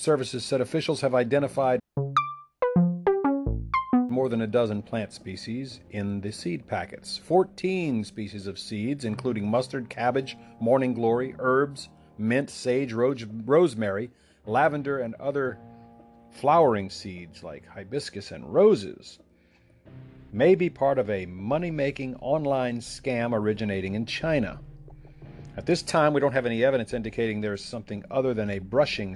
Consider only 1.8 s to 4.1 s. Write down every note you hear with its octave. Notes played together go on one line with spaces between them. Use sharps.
C#3
D6
B4
F3
G4
C#4
A1
C6
B3